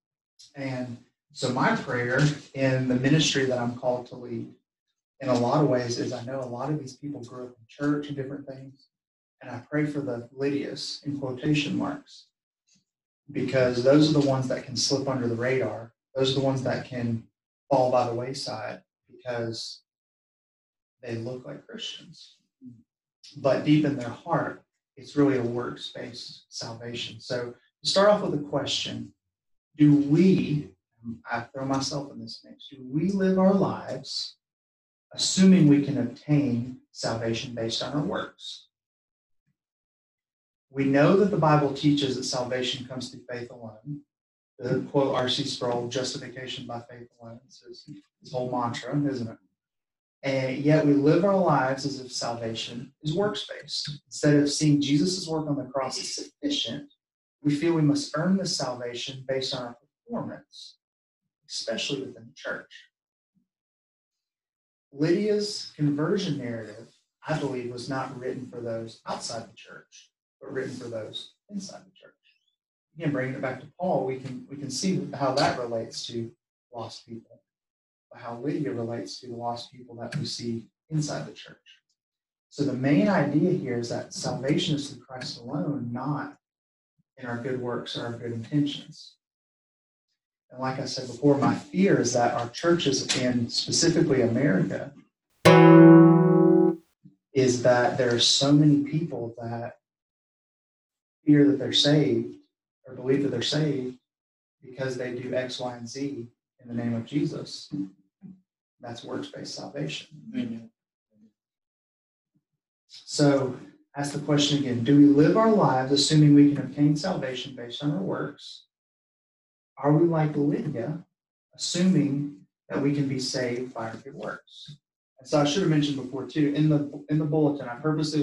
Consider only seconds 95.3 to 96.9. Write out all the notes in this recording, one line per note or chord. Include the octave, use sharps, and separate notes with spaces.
E3 F#3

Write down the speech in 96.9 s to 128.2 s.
is that there are so many people that fear that they're saved or believe that they're saved because they do X, Y, and Z in the name of Jesus. That's works-based salvation. Amen. So ask the question again Do we live our lives assuming we can obtain salvation based on our works? Are we like Lydia, assuming that we can be saved by our good works? And so I should have mentioned before too, in the in the bulletin, I purposely